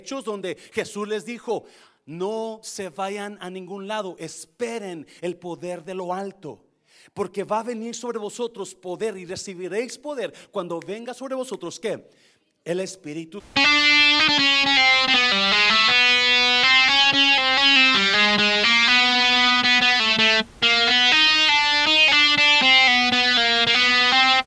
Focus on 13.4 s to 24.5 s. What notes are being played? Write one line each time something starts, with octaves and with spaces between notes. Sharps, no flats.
C#4
D4
D#4
D4
C#4
C#4
C4
C4
B3
G3
G#3
A3
B3
C4
C#4
C#4
C4
C#4
C4
G3
G#3
G#3
A#3
B3
B3
B3
A3
A3
A#3
B3
D#4
D4
D#4
C#4
D4
D4
C4
B3
B3
A#3
A#3
B3
C4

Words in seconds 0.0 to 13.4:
hechos donde Jesús les dijo, no se vayan a ningún lado, esperen el poder de lo alto. Porque va a venir sobre vosotros poder y recibiréis poder cuando venga sobre vosotros, ¿qué? El Espíritu